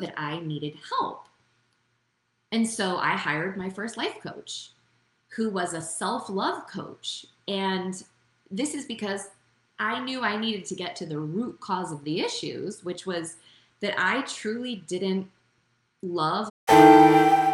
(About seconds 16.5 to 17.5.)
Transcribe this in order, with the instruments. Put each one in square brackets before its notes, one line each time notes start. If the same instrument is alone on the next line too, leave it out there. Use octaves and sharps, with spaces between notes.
[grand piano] D#3 E4 A4 [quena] G5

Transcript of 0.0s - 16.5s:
that I needed help. And so I hired my first life coach, who was a self love coach. And this is because I knew I needed to get to the root cause of the issues, which was that I truly didn't love